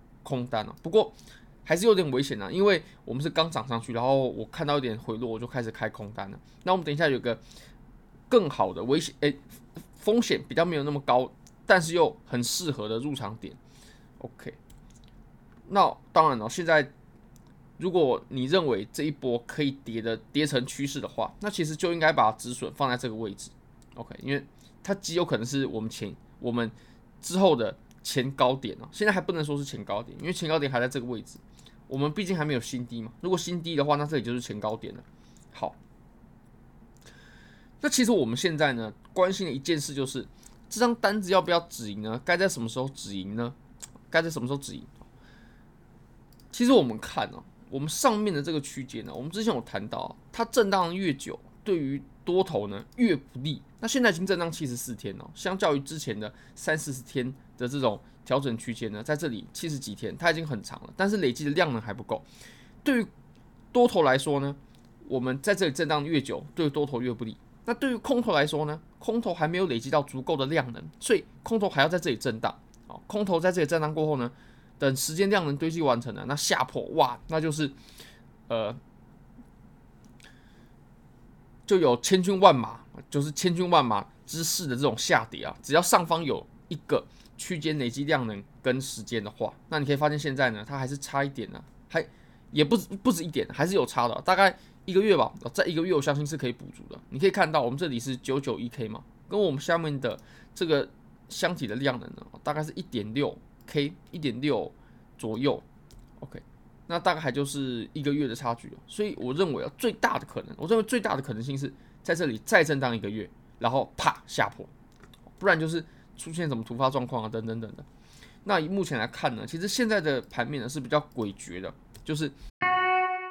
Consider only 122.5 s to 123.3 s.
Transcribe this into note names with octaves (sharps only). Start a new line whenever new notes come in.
F#4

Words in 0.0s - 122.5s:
空单了。不过还是有点危险啊，因为我们是刚涨上去，然后我看到一点回落，我就开始开空单了。那我们等一下有个更好的危险，诶，风险比较没有那么高，但是又很适合的入场点。OK，那当然了，现在如果你认为这一波可以跌的跌成趋势的话，那其实就应该把止损放在这个位置。OK，因为 它极有可能是我们前我们。之后的前高点啊，现在还不能说是前高点，因为前高点还在这个位置，我们毕竟还没有新低嘛。如果新低的话，那这里就是前高点了。好，那其实我们现在呢，关心的一件事就是这张单子要不要止盈呢？该在什么时候止盈呢？该在什么时候止盈？其实我们看哦，我们上面的这个区间呢，我们之前有谈到，它震荡越久，对于多头呢越不利，那现在已经震荡七十四天了，相较于之前的三四十天的这种调整区间呢，在这里七十几天，它已经很长了，但是累积的量能还不够。对于多头来说呢，我们在这里震荡越久，对多头越不利。那对于空头来说呢，空头还没有累积到足够的量能，所以空头还要在这里震荡。好，空头在这里震荡过后呢，等时间量能堆积完成了，那下破哇，那就是呃，就有千军万马，就是千军万马之势的这种下跌啊。只要上方有一个区间累积量能跟时间的话，那你可以发现现在呢，它还是差一点呢，还也不不止一点，还是有差的，大概。一个月吧，在一个月我相信是可以补足的。你可以看到，我们这里是九九一 K 嘛，跟我们下面的 这个箱体的量能呢，大概是一点六 K，一点六 左右。OK，那大概还就是一个月的差距。所以我认为啊，最大的可能，我认为最大的可能性是在这里再震荡一个月，然后啪下破，不然就是出现什么突发状况啊，等等等等的。那以目前来看呢，其实现在的盘面呢是比较诡谲的，就是